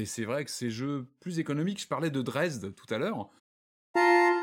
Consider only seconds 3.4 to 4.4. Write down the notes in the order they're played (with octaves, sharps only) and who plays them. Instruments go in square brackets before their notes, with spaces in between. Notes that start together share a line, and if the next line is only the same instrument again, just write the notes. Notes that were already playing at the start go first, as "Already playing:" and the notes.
[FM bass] F4 [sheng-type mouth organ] F5 A5 A#5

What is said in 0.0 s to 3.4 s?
Et c'est vrai que ces jeux plus économiques, je parlais de Dresde tout à l'heure,